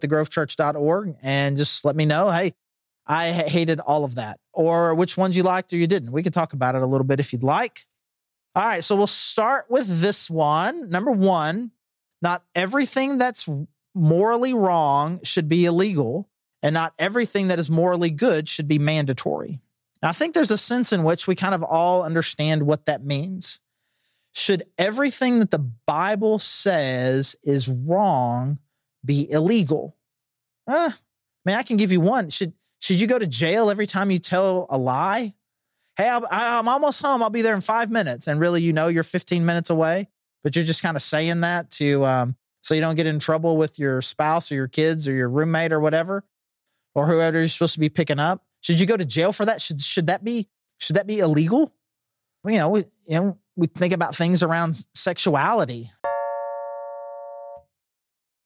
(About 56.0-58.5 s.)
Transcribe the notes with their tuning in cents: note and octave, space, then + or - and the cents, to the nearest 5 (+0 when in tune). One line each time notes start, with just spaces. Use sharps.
C#5 +40 F5 +0 A#5 -45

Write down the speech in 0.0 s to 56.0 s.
thegrovechurch.org, and just let me know, hey, I hated all of that, or which ones you liked or you didn't. We could talk about it a little bit if you'd like. All right, so we'll start with this one. Number one, not everything that's morally wrong should be illegal, and not everything that is morally good should be mandatory. Now, I think there's a sense in which we kind of all understand what that means. Should everything that the Bible says is wrong be illegal? Uh, I mean, I can give you one. Should should you go to jail every time you tell a lie? Hey, I'm, I'm almost home. I'll be there in five minutes. And really, you know, you're 15 minutes away, but you're just kind of saying that to, um, so you don't get in trouble with your spouse or your kids or your roommate or whatever, or whoever you're supposed to be picking up. Should you go to jail for that? Should, should that be, should that be illegal? You know, we, you know, we think about things around sexuality.